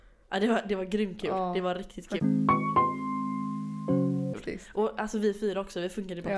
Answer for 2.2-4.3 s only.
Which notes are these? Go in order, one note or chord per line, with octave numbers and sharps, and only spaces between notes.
D#3 G#3 C4
C#6
C6
C#3 F#3 C#4 F#4 C5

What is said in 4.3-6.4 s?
Faktiskt. Och alltså vi fyra också, vi funkade bra Ja.